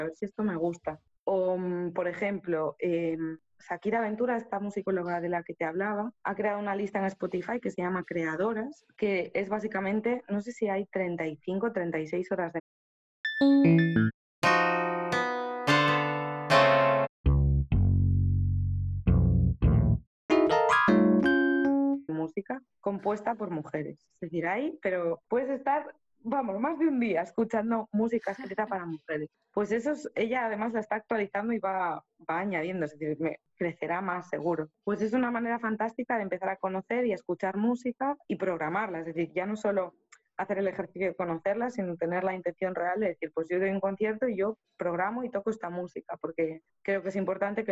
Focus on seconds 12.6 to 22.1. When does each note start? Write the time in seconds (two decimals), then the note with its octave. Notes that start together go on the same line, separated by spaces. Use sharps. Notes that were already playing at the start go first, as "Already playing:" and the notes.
13.25 A6
13.41 C#4
13.64 E3
13.78 A6
13.96 A2
14.43 F3 D#4 F#4
15.12 B3
15.67 D3 A4 C5 F5 F#5
15.88 B3
16.50 C#3 A3 C4 C#4 F4 A4
17.26 C#2
17.72 F#1
19.07 B1 F2
19.62 A#1 D#2 A2
20.30 D#4 E4 F#4 G#4 D#5 E5
20.50 A4 A#4 D#5 F5 A5 A#5
20.69 B5 C6 D6 D#6 F6 G#6
20.88 G3 A3 D#4 F4 C#5
21.23 C#4 F4 G6
21.65 C#4